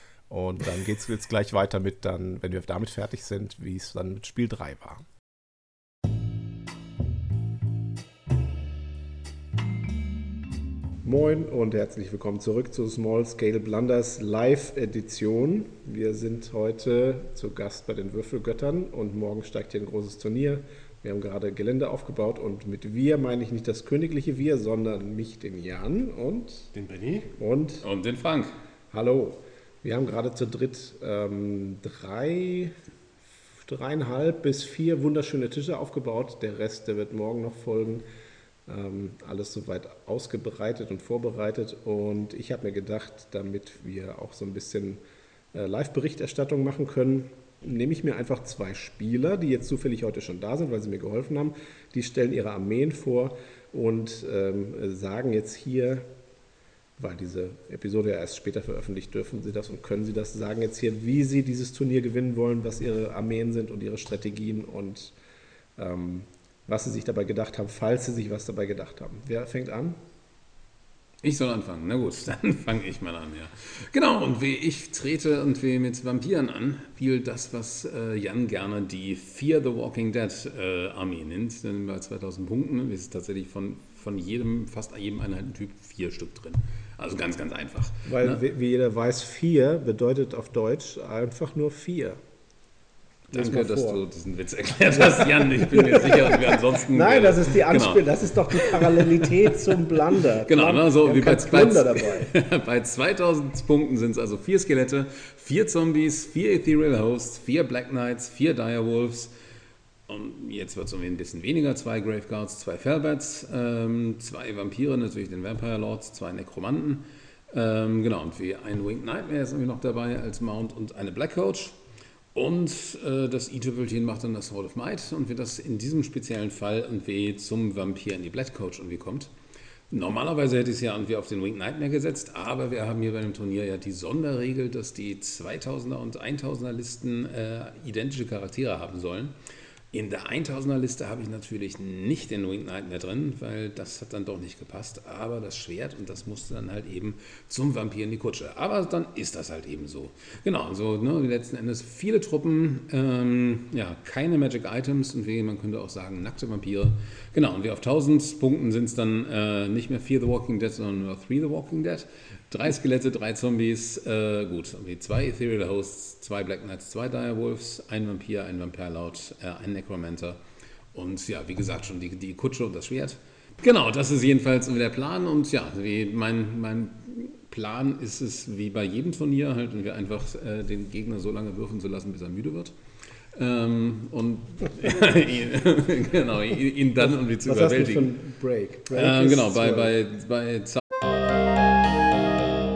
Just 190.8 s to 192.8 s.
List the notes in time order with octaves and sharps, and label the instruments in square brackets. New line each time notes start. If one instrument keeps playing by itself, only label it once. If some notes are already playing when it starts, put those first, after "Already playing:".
[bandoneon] C5
[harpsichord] C2
[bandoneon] D#5
D#5
[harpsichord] C2 [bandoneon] F5
[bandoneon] A#5
[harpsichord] C2 [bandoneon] G#5
[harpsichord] D#3 [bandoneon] A#5
[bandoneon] G#5
[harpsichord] C2 [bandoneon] F5
[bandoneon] D#5
[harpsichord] C2